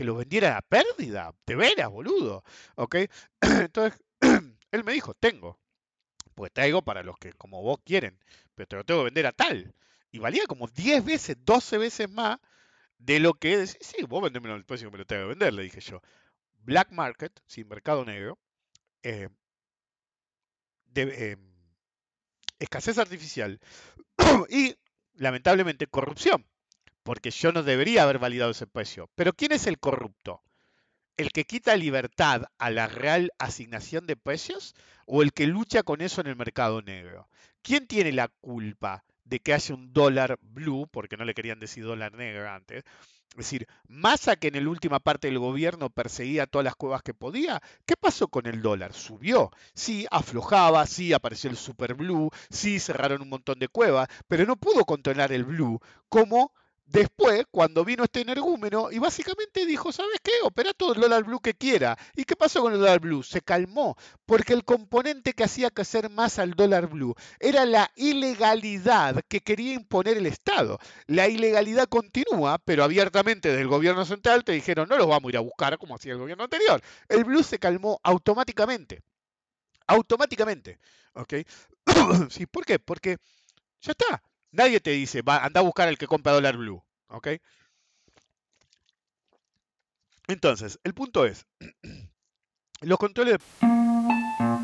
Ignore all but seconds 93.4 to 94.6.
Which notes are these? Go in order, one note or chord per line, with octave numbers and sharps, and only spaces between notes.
A#3
A5
A#2